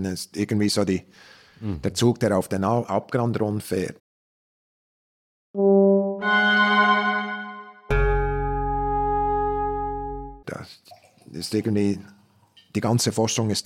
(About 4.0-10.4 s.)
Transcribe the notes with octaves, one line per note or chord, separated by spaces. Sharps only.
G3
G#3 F#5 C6
F#1 C#3 G#4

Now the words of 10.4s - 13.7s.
Das ist irgendwie, die ganze Forschung ist